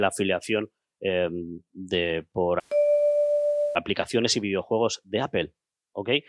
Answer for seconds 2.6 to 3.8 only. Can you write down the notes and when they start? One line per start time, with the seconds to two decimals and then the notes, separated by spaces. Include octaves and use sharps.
2.71 D5